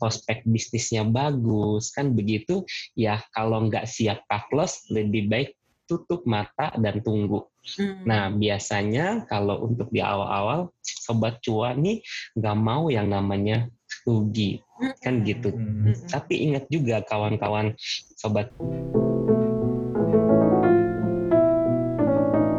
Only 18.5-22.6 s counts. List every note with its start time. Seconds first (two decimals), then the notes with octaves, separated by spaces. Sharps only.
18.60 C3 E3
18.94 C3 E3 A3
19.28 B2 A3
19.62 B2
19.95 A2 E3 G#3
20.13 A3
20.29 A2 E3 C#4
20.41 D#4
20.52 F#4
20.63 A2 F4
20.68 F3
20.97 A2 F3
21.31 B2 E4
21.66 B2
21.98 A2 E3 D4
22.07 C#4
22.16 D4
22.32 A2 D#4
22.37 E3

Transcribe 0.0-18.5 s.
prospek bisnisnya bagus kan begitu ya kalau nggak siap cut loss lebih baik tutup mata dan tunggu Hmm. Nah, biasanya kalau untuk di awal-awal sobat cuan nih nggak mau yang namanya rugi, kan gitu. Hmm. Tapi ingat juga kawan-kawan sobat